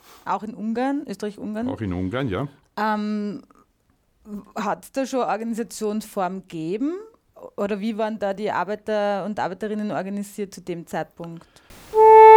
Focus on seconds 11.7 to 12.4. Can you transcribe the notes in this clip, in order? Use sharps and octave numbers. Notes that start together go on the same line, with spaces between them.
A4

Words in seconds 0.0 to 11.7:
auch in Ungarn, Österreich-Ungarn? Auch in Ungarn, ja. Ähm, Hat es da schon Organisationsform gegeben? Oder wie waren da die Arbeiter und Arbeiterinnen organisiert zu dem Zeitpunkt?